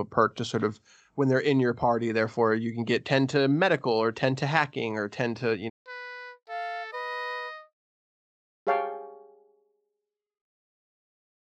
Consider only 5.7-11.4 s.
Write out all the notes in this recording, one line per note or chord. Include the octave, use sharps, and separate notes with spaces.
B4
A4 F5
B4 D#5
G4 G#4 C#5 F5 G5 A5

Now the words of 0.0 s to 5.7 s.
perk to sort of when they're in your party. Therefore, you can get ten to medical or ten to hacking or ten to you